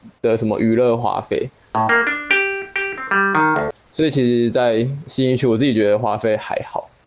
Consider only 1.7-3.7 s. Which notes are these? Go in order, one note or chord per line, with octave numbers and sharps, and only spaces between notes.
A2
A#3
D4
G4
G4
C4
G3
D#3
D2